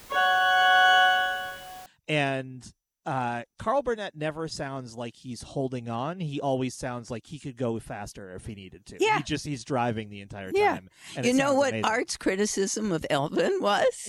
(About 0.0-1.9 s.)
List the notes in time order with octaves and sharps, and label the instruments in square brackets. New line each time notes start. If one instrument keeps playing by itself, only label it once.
[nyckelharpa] C#5 F#5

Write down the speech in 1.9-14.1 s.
and uh, Carl Burnett never sounds like he's holding on. He always sounds like he could go faster if he needed to. Yeah. he just he's driving the entire Yeah. time. and you know what amazing. Art's criticism of Elvin was?